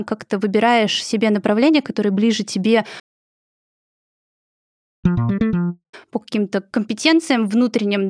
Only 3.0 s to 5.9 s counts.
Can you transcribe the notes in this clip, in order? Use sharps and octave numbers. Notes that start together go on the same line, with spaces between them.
F3
A#2
G3
A3
F3